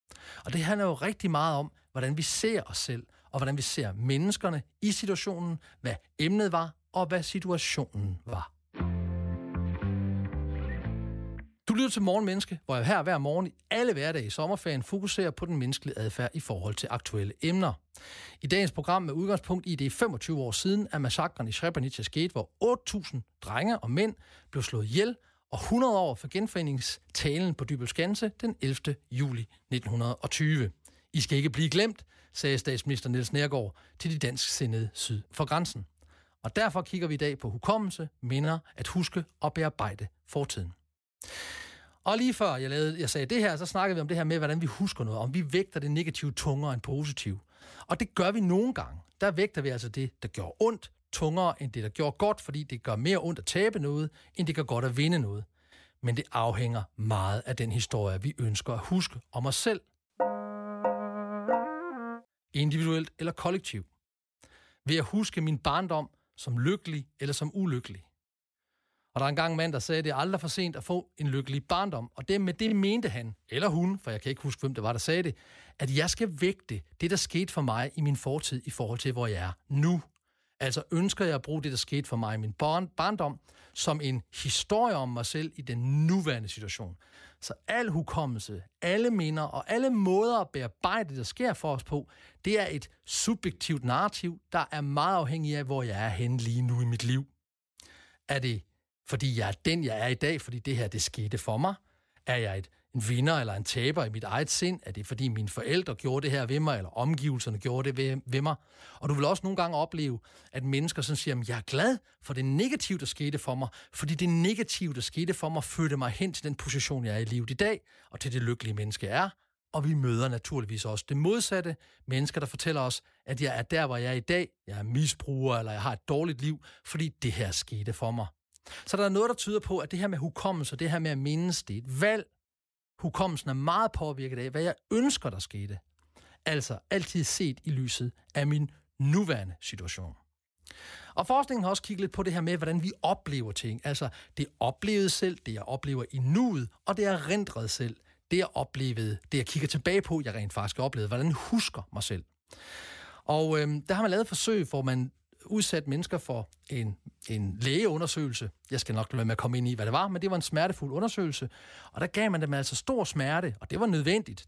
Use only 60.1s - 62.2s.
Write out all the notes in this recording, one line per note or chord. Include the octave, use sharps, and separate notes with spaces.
G#3 C5 F5 A#5
C5 F5 A#5
A#3 C5 F5 A#5
D#4
F4
C4
A#3